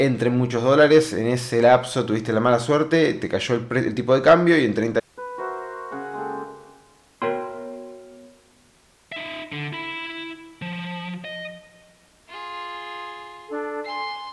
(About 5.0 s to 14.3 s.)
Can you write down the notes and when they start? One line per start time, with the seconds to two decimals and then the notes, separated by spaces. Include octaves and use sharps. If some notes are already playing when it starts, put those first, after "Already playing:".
5.18 B4
5.38 F#4 A#4 C5 E5
5.91 C#3 G#4 F#5 C#6
6.14 G#3 A#3 G4 A4
7.22 B3 F#4 A#4 C#5 G5 C6
9.12 D#4 E5
9.52 D3
9.73 E4 B5
10.62 F3
11.24 D#5
12.28 F4 G#4
13.48 D4 A4
13.85 G#5 C6 C7